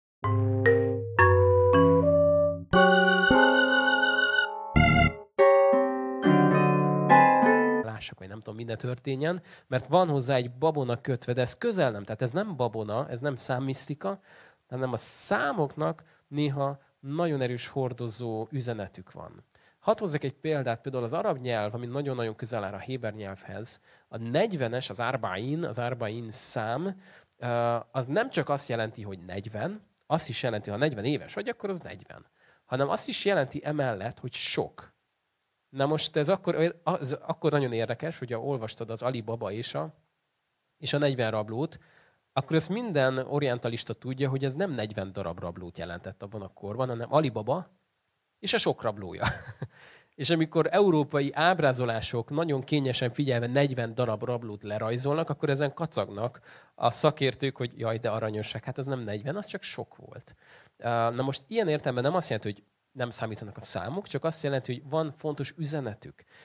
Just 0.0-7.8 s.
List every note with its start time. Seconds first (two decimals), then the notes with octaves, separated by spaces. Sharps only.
0.24 G#2 C3
0.66 A#4
1.19 F#2 B4 C#6 G#6
1.73 E3 C#4
2.03 D5
2.73 F#3 G4 C#5 F#6
3.30 G#3 C4 A4
4.76 D1 D#2 F5
5.38 G4 C#5 A#5
5.73 C4
6.22 D3 D#3 F#3 D4 G6
6.51 D3 D#5
7.09 C4 B4 C5 G#5 A5
7.42 B3 A4